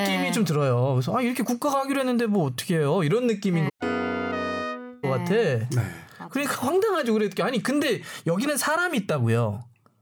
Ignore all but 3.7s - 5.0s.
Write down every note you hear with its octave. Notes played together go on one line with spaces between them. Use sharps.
F#2 B3 E4 G#4 F5
D#5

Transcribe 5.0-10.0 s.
것 같아. 네. 그러니까 황당하죠. 그랬더니 아니 근데 여기는 사람이 있다고요.